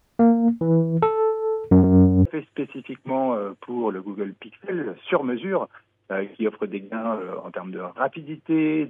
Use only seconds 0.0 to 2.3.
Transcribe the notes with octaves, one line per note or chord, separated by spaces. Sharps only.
A#3
E3
A4
F#2
F#2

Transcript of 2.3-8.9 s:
fait spécifiquement euh, pour le Google Pixel sur mesure, euh, qui offre des gains euh, en termes de rapidité,